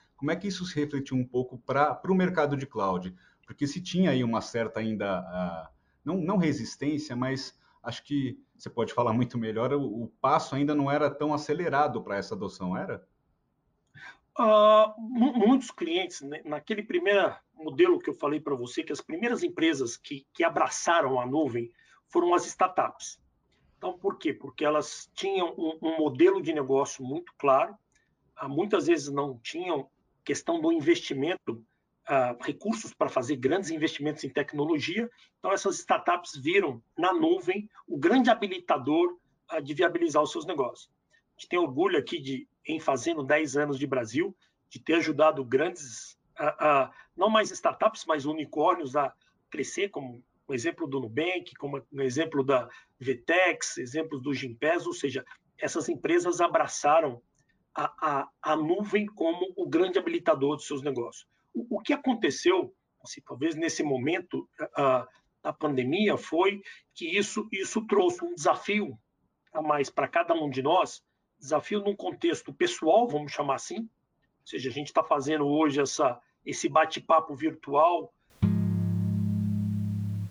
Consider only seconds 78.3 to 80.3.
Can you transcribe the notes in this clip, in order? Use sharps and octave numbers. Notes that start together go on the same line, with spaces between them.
G#2 F3 G#3